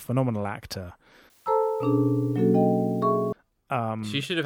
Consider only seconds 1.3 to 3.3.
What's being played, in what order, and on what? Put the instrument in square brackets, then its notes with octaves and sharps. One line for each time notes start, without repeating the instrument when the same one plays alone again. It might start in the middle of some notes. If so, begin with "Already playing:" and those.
[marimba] A4 C5 A5 A#5 E6
B2 C#4 D4 G#4
F#3 A#3 C#4 F#4 A4
A4 D#5 G5
G#4 E5 C#6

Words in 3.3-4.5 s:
Um, She should have